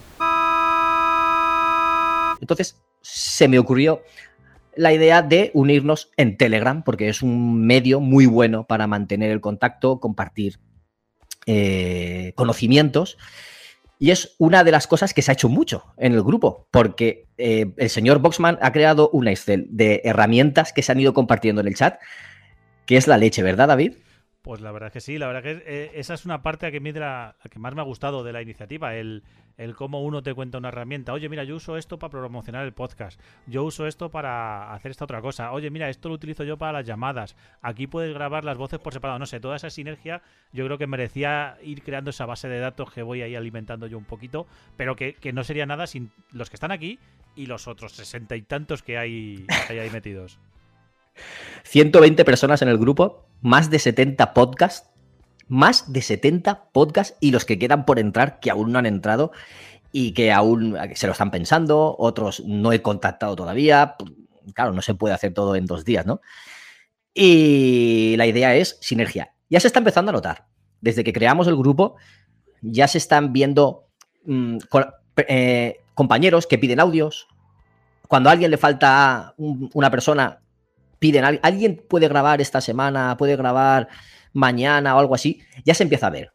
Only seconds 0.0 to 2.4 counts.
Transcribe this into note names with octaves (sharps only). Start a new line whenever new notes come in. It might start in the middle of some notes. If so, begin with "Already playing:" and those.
E4 D#6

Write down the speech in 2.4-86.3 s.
Entonces se me ocurrió la idea de unirnos en Telegram, porque es un medio muy bueno para mantener el contacto, compartir eh, conocimientos. Y es una de las cosas que se ha hecho mucho en el grupo, porque eh, el señor Boxman ha creado un Excel de herramientas que se han ido compartiendo en el chat, que es la leche, ¿verdad, David? Pues la verdad es que sí, la verdad que eh, esa es una parte que, a la, la que más me ha gustado de la iniciativa, el, el cómo uno te cuenta una herramienta. Oye, mira, yo uso esto para promocionar el podcast, yo uso esto para hacer esta otra cosa. Oye, mira, esto lo utilizo yo para las llamadas. Aquí puedes grabar las voces por separado. No sé, toda esa sinergia yo creo que merecía ir creando esa base de datos que voy ahí alimentando yo un poquito, pero que, que no sería nada sin los que están aquí y los otros sesenta y tantos que hay, que hay ahí metidos. 120 personas en el grupo, más de 70 podcasts, más de 70 podcasts y los que quedan por entrar que aún no han entrado y que aún se lo están pensando, otros no he contactado todavía. Claro, no se puede hacer todo en dos días, ¿no? Y la idea es sinergia. Ya se está empezando a notar. Desde que creamos el grupo, ya se están viendo mm, eh, compañeros que piden audios. Cuando a alguien le falta un- una persona, piden, "Al- alguien puede grabar esta semana, puede grabar mañana o algo así, ya se empieza a ver.